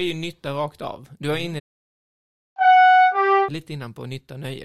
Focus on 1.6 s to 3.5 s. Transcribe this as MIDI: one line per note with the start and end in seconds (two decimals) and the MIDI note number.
2.59 3.07 78
3.14 3.42 67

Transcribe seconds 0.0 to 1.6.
ju nytta rakt av. Du var inne